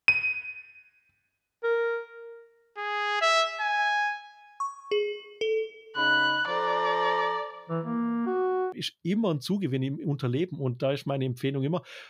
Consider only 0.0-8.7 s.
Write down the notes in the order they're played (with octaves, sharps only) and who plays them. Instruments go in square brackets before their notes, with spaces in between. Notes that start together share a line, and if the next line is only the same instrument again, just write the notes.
[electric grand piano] D#7
[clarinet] A#4
[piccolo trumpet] G#4
E5
G#5
[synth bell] C#6
G#4
A4
[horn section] C#3 D#4 B5 [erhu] F#6
[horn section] F3 A4 A#5 [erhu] D5
[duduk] E3
A#3
F#4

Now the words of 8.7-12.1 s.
ist immer ein Zugewinn im Unterleben. Und da ist meine Empfehlung immer,